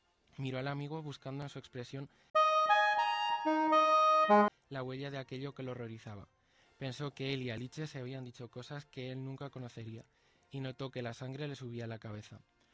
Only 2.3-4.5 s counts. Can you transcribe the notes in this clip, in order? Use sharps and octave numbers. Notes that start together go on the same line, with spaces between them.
D#5
G#5
A#5
D#4
D#5
G#3